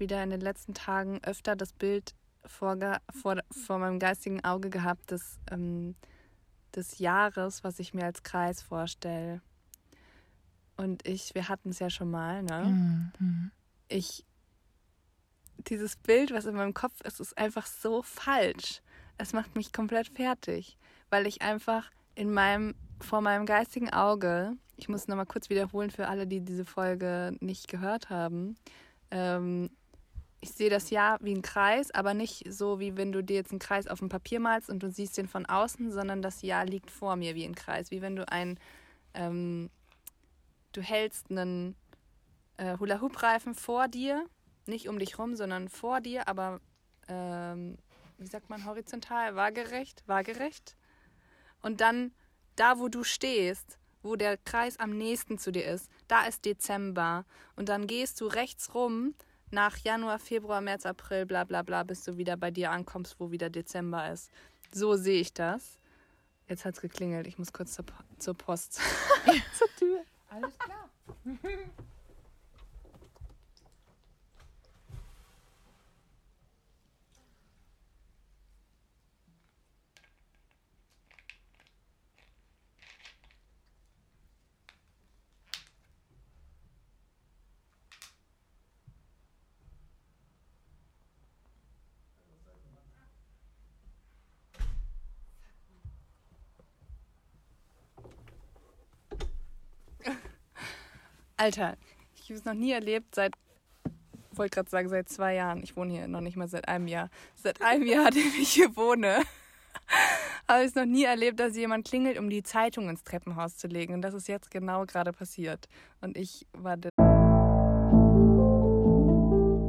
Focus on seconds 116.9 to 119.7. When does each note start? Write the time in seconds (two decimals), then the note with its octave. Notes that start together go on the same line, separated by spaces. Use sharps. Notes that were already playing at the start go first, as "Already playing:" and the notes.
116.98 A1 A2 A3 E4
117.91 A1 A2 A3 E4
118.15 G4
118.38 C5
118.61 A4
118.84 A1 A2 A3 A4
118.97 D4
119.08 E4
119.31 G4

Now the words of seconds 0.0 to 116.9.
wieder in den letzten Tagen öfter das Bild vor, vor, vor meinem geistigen Auge gehabt des, ähm, des Jahres, was ich mir als Kreis vorstelle. Und ich, wir hatten es ja schon mal, ne? Mhm. Ich, dieses Bild, was in meinem Kopf ist, ist einfach so falsch. Es macht mich komplett fertig, weil ich einfach in meinem, vor meinem geistigen Auge, ich muss nochmal kurz wiederholen für alle, die diese Folge nicht gehört haben, ähm, ich sehe das Jahr wie ein Kreis, aber nicht so, wie wenn du dir jetzt einen Kreis auf dem Papier malst und du siehst den von außen, sondern das Jahr liegt vor mir wie ein Kreis. Wie wenn du ein, ähm, du hältst einen äh, Hula-Hoop-Reifen vor dir, nicht um dich rum, sondern vor dir, aber ähm, wie sagt man, horizontal, waagerecht, waagerecht. Und dann da, wo du stehst, wo der Kreis am nächsten zu dir ist, da ist Dezember. Und dann gehst du rechts rum nach Januar, Februar, März, April, bla bla bla, bis du wieder bei dir ankommst, wo wieder Dezember ist. So sehe ich das. Jetzt hat es geklingelt. Ich muss kurz zur, zur Post. zur Tür. Alles klar. Alter, ich habe es noch nie erlebt seit, wollte gerade sagen, seit zwei Jahren. Ich wohne hier noch nicht mal seit einem Jahr. Seit einem Jahr, dem ich hier wohne, habe ich es noch nie erlebt, dass jemand klingelt, um die Zeitung ins Treppenhaus zu legen. Und das ist jetzt genau gerade passiert. Und ich war der,